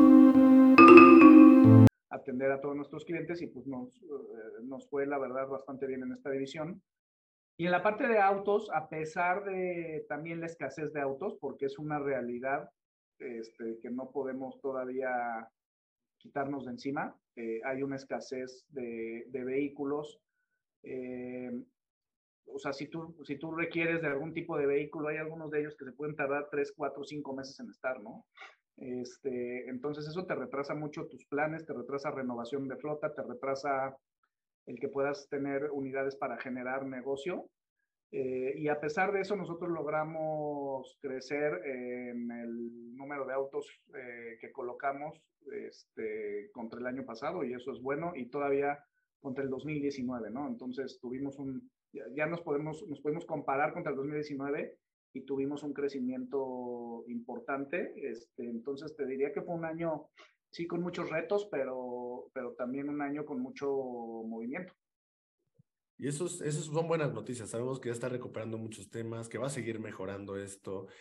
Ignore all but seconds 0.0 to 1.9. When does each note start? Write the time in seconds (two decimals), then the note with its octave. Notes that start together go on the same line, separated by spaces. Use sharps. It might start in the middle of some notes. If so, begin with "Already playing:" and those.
Already playing: C4 D#4
0.35 C4
0.78 C4 E4
0.88 F4
0.97 E4
1.21 C4 D#4
1.64 A2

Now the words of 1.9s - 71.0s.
atender a todos nuestros clientes y pues nos, eh, nos fue la verdad bastante bien en esta división. Y en la parte de autos, a pesar de también la escasez de autos, porque es una realidad este, que no podemos todavía quitarnos de encima, hay una escasez de, de vehículos. Eh, o sea, si tú, si tú requieres de algún tipo de vehículo, hay algunos de ellos que se pueden tardar 3, 4, 5 meses en estar, ¿no? Este, entonces eso te retrasa mucho tus planes, te retrasa renovación de flota, te retrasa el que puedas tener unidades para generar negocio. Eh, y a pesar de eso, nosotros logramos crecer en el número de autos eh, que colocamos este, contra el año pasado, y eso es bueno, y todavía contra el 2019, ¿no? Entonces tuvimos un, ya, nos, podemos, nos podemos comparar contra el 2019 y tuvimos un crecimiento importante. Este, entonces te diría que fue un año, sí, con muchos retos, pero, pero también un año con mucho movimiento. Y esos, esos son buenas noticias. Sabemos que ya está recuperando muchos temas, que va a seguir mejorando esto.